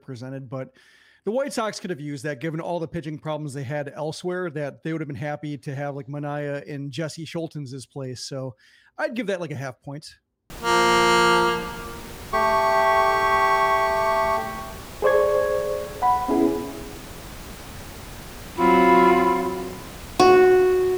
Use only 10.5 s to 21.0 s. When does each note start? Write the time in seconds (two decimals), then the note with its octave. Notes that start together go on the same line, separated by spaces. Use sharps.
10.60 F3 A#3
12.33 A3 G4 C#6
15.02 G#4 A4 C5 D5 C#6 G#6
16.02 F#5 B5
16.28 B3 C#4 E4 G#4
18.57 F#3 C4 F4 B5
20.19 F#4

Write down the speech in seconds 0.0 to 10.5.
presented. But the White Sox could have used that given all the pitching problems they had elsewhere, that they would have been happy to have like Manaea in Jesse Scholtens' place. So I'd give that like a half point.